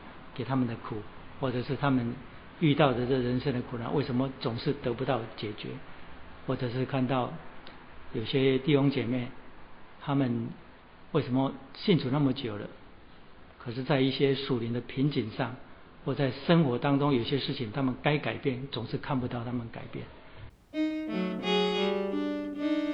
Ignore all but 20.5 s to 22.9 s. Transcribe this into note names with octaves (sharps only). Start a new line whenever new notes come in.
D#4
F#3 A3
F#3 F#4 G#4
G3
D4
D4 D#4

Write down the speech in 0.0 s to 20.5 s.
给他们的苦，或者是他们遇到的这人生的苦难，为什么总是得不到解决？或者是看到有些弟兄姐妹，他们为什么信主那么久了，可是在一些属灵的瓶颈上，或在生活当中有些事情，他们该改变，总是看不到他们改变。